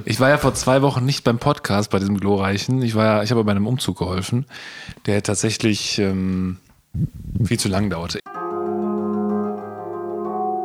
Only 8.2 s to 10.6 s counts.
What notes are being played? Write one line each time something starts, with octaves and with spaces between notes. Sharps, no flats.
G4
F3 G#4
G#2
G#2
G#3
G#2
G#2
G#2 G4
G#2 G#4
G#2 G4
F3
G#3
G#3
F3 F#4